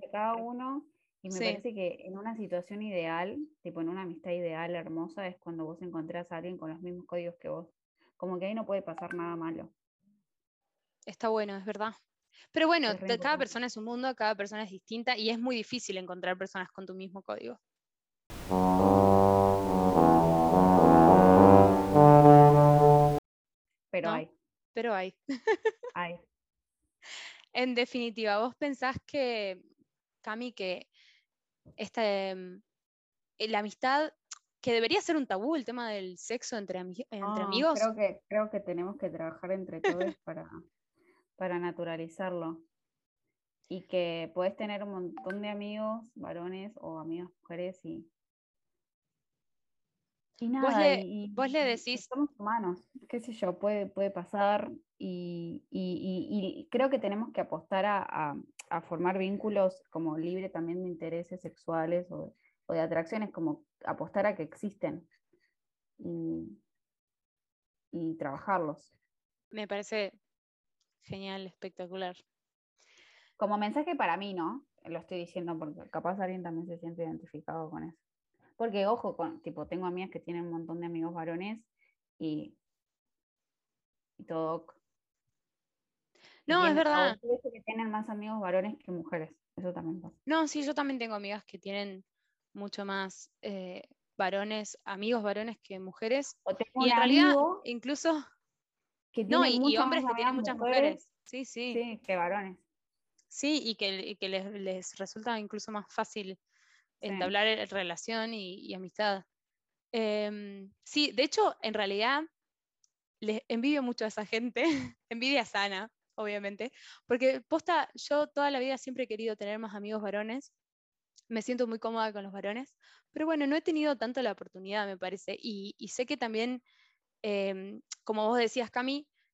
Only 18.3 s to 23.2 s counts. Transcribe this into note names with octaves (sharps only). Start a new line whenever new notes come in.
F#2
G2
F#2
E2
E2
F#2
E2
F#2
G2
D3
D3
D3
D3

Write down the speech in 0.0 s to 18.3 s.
De cada uno, y me parece que en una situación ideal, tipo en una amistad ideal, hermosa, es cuando vos encontrás a alguien con los mismos códigos que vos. Como que ahí no puede pasar nada malo. Está bueno, es verdad. Pero bueno, cada persona es un mundo, cada persona es distinta y es muy difícil encontrar personas con tu mismo código.